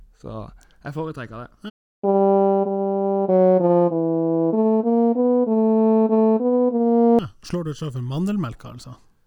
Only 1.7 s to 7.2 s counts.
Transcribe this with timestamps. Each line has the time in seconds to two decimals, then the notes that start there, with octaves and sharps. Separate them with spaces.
2.04 G3
2.66 G3
3.29 F#3
3.60 F3
3.91 E3
4.53 A3
4.84 A#3
5.16 B3
5.47 A3
6.09 A3
6.40 B3
6.72 A#3